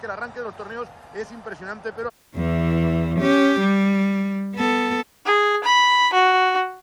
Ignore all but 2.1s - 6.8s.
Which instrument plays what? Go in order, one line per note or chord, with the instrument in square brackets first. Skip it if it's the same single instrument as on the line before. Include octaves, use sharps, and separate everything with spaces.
[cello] E2 E3
C#4 G4
G3
B3 A4
[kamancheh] G#4
B5
F#4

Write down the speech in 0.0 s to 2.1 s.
que el arranque de los torneos es impresionante, pero